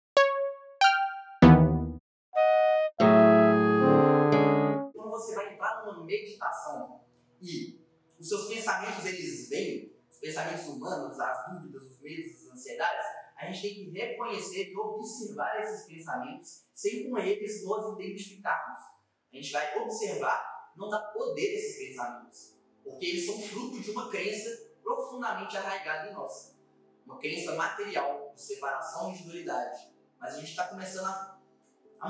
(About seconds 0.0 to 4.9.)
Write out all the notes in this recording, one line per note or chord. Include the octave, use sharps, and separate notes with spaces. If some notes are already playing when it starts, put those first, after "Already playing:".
C#5
G5 F6
D#2 E3 B3
D#5 F#5
A2 F#3 G#4 E5
D3 C4
G#3 C#4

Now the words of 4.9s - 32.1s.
quando você vai entrar numa meditação e os seus pensamentos eles vêm, os pensamentos humanos, as dúvidas, os medos, as ansiedades, a gente tem que reconhecer e observar esses pensamentos sem com eles nos identificarmos. A gente vai observar, não dá poder a esses pensamentos, porque eles são fruto de uma crença profundamente arraigada em nós. Uma crença material de separação e de dualidade. Mas a gente está começando a, a